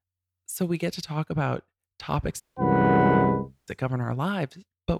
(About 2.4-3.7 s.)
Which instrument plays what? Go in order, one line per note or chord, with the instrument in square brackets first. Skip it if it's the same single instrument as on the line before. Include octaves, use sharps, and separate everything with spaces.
[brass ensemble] C2 F#2 E3 G#3 B4 F#5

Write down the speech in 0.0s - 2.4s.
So we get to talk about topics